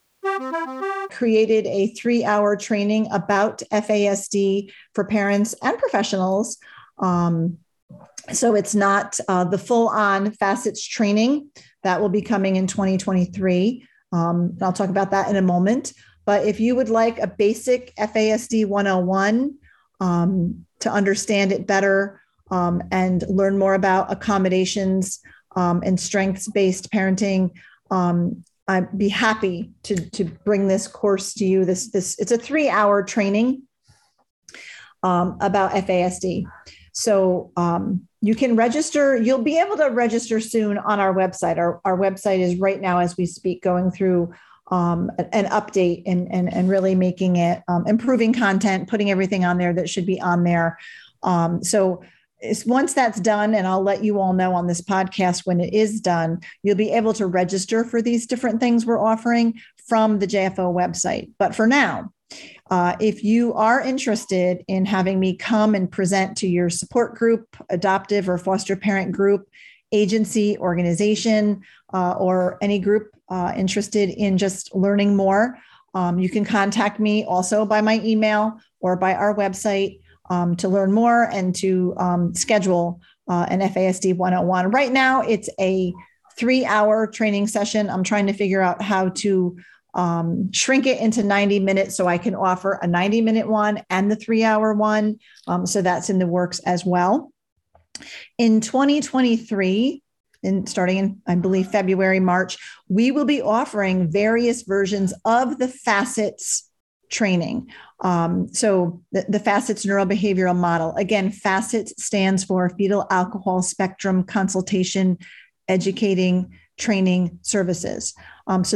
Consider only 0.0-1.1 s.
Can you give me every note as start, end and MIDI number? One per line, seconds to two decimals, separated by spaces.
0.24 0.37 67
0.39 0.50 60
0.52 0.64 64
0.66 0.80 60
0.81 1.05 67